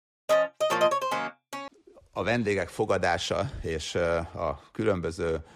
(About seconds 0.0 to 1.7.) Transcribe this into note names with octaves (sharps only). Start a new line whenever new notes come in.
F3 A#3 C#4 D#5
D#5
A#2 F3 A#3 C#5
D#5
C#5
C5
D#3 F#3 A#3 C#4
C#4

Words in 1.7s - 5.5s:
a vendégek fogadása és a különböző